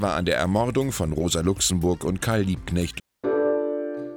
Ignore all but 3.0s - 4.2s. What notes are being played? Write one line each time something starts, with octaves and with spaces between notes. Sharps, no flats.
D4 F4 G4 A4 B4 D5